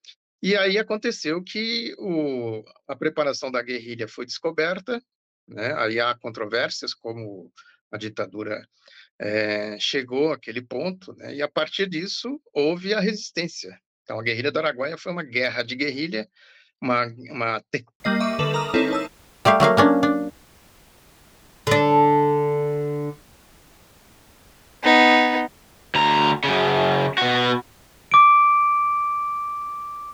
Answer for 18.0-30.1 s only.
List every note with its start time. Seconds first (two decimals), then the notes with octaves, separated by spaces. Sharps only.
18.04 G3 A#3 D#5 C7
18.20 E5 C#6 D6 D#7
18.39 D3 A4 B4 E7 F#7
18.54 A#4 A#5 D6 D#6 F6
18.74 C4 D#4 E4 A4 C#5
18.91 C#5 A5 E6
19.45 G3 A3 G4 F5
19.60 F#3 A3 A#3 F5
19.77 A#3 C#4 D4
20.03 D4
21.67 D3 D4
24.84 B3 D#4
25.95 D2 A#5
26.44 F#2 C#3
27.18 B2 F#4
28.12 D6 D7